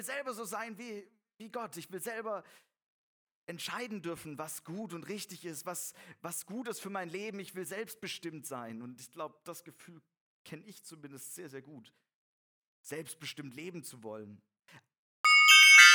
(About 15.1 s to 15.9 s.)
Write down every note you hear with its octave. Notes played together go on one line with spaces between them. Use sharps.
D#6 C#7
G6 C#7 E7 F7 G7
C#7 E7
F6 G6 A6 B6 C7 F#7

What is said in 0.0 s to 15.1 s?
selber so sein wie, wie Gott. Ich will selber entscheiden dürfen, was gut und richtig ist, was, was gut ist für mein Leben. Ich will selbstbestimmt sein. Und ich glaube, das Gefühl kenne ich zumindest sehr, sehr gut. Selbstbestimmt leben zu wollen.